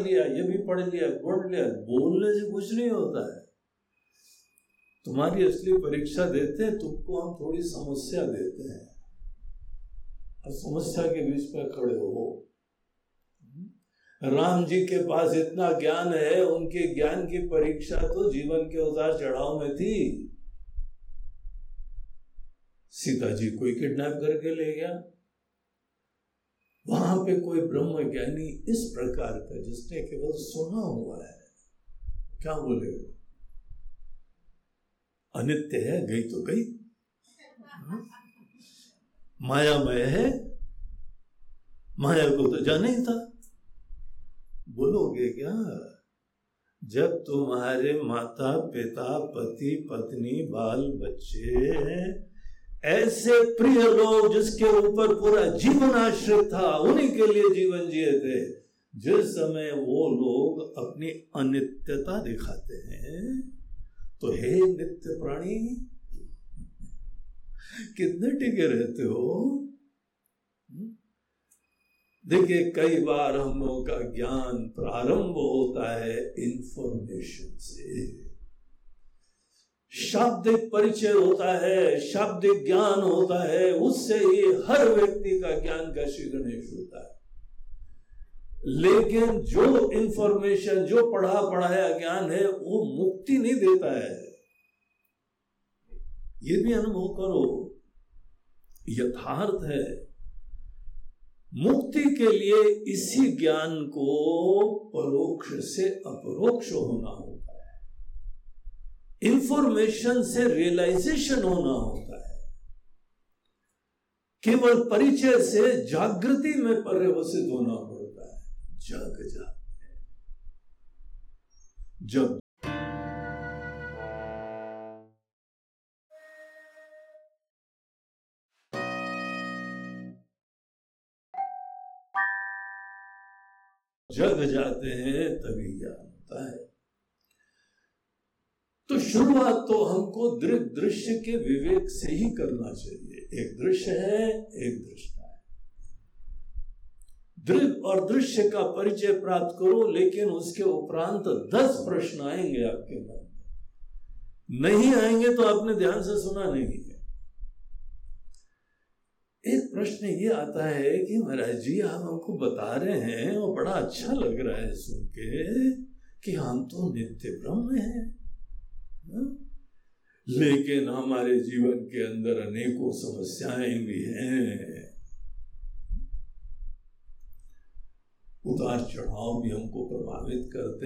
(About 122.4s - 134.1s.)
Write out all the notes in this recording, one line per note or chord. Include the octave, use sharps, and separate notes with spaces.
D2 G2 A#2 D#3 D4 B4
A2
D#5
B1 D#5
F#5 G5
G5 B5 D6 G6 A6 A#6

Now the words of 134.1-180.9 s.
जग जाते हैं, तभी ज्ञान होता है। शुरुआत तो हमको दृग दृश्य के विवेक से ही करना चाहिए। एक दृश्य है, एक दृष्टा है। दृग और दृश्य का परिचय प्राप्त करो, लेकिन उसके उपरांत दस प्रश्न आएँगे आपके मन में। नहीं आएँगे तो आपने ध्यान से सुना नहीं है। एक प्रश्न ये आता है कि महाराज जी, आप हमको बता रहे हैं, और बड़ा अच्छा लग रहा है सुन के, कि हम तो नित्य ब्रह्म हैं। लेकिन हमारे जीवन के अंदर अनेकों समस्याएँ भी हैं। उतार चढ़ाव भी हमको प्रभावित करते